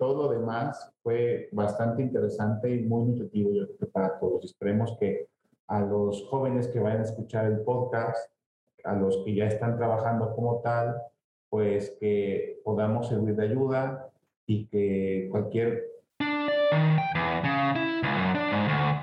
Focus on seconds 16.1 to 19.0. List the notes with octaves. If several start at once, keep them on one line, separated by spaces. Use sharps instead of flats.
D4
D5
D#3
G5
E2
C#3
E4
C#2
F#2
D4
G#2
D2